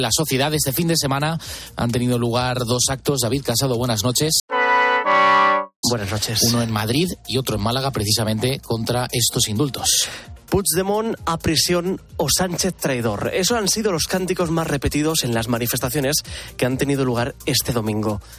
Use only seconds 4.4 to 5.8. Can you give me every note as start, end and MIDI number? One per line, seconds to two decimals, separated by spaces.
4.51 5.00 59
4.51 5.00 61
4.51 5.00 69
4.51 5.00 71
4.51 5.00 83
5.05 5.62 55
5.05 5.62 62
5.05 5.62 73
5.05 5.62 83
5.05 5.62 85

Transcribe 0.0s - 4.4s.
la sociedad. Este fin de semana han tenido lugar dos actos. David Casado, buenas noches.